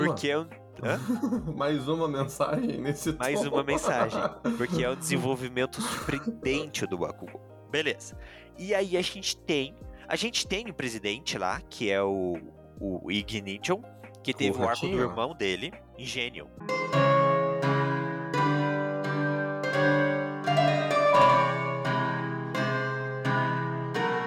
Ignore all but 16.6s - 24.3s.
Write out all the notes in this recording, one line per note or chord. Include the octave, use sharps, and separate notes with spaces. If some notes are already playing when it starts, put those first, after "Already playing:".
Already playing: E3 G#3
C5
C#3 E3 G#3 C#5
C#3 E3 G#3
D3 G3 B4
D3 G3
C5
D3 G3 C#5
D3 G3 F5
E5
D#5
D5
C3 E3 G#3 C#5
D5
C#5
C3 E3 G#3
C3 E3 G#3 C5
C3 E3 G#3
B2 F#3 A3 A#4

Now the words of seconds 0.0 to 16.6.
Porque Hã? Mais uma mensagem nesse mais tom. uma mensagem. Porque é um desenvolvimento surpreendente do Bakugou. Beleza. E aí a gente tem. A gente tem o presidente lá, que é o, o Ignition, que teve o, arco do irmão dele, Ingenium.